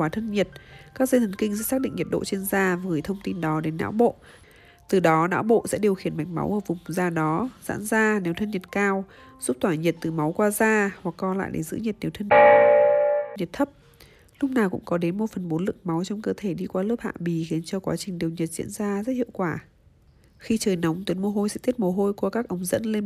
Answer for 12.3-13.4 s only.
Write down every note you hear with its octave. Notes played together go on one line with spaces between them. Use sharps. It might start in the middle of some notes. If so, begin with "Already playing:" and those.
A#4 C5 D5 G#5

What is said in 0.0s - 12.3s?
hòa thân nhiệt. Các dây thần kinh sẽ xác định nhiệt độ trên da và gửi thông tin đó đến não bộ. Từ đó, não bộ sẽ điều khiển mạch máu ở vùng da đó, giãn da nếu thân nhiệt cao, giúp tỏa nhiệt từ máu qua da hoặc co lại để giữ nhiệt nếu thân